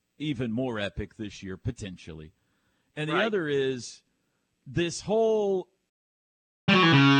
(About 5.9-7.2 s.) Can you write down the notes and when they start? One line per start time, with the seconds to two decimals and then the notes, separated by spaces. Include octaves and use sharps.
6.69 G3
6.73 F#3
6.83 E3
6.92 C#3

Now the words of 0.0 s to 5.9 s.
even more epic this year, potentially. And the Right. other is this whole,